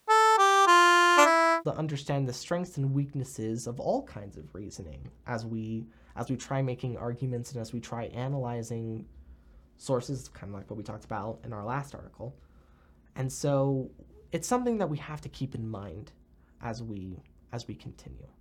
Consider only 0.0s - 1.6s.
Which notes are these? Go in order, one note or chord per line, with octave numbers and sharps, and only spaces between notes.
A4
G4
F4
D4
E4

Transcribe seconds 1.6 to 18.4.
to understand the strengths and weaknesses of all kinds of reasoning as we as we try making arguments and as we try analyzing sources kind of like what we talked about in our last article. And so it's something that we have to keep in mind as we as we continue.